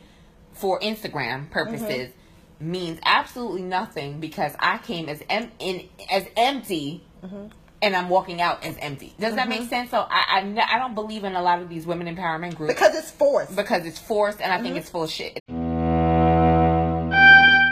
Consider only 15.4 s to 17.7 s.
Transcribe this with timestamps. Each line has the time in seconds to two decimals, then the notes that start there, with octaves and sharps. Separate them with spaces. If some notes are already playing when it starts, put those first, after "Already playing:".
15.53 E2
17.14 G5